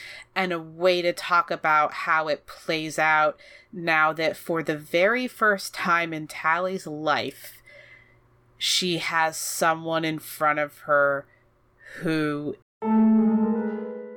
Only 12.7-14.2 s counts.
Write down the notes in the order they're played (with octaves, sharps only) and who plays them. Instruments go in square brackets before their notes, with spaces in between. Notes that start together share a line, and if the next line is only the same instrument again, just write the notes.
[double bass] A3 [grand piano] A4
[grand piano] G#4
[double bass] G#3 [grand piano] G#4
[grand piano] A4
A#4
B4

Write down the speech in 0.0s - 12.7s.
and a way to talk about how it plays out now that for the very first time in Tally's life, she has someone in front of her who